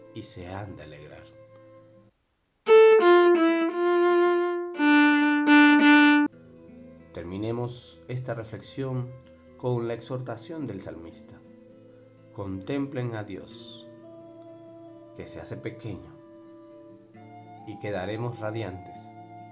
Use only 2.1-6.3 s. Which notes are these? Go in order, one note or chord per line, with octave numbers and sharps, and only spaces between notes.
A4
F4
E4
F4
D4
D4
D4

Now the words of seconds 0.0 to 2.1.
y se han de alegrar.